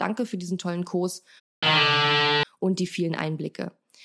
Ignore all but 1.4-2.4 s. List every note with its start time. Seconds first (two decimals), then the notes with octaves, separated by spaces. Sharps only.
1.63 D#3
1.73 D3